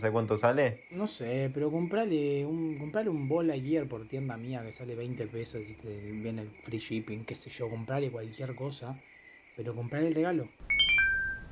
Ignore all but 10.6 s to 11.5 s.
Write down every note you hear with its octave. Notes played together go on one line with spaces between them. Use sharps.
C#7
G7
D7
G6